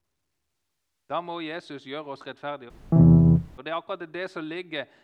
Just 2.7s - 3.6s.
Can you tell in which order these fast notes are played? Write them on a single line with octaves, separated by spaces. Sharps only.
E3 C3 E2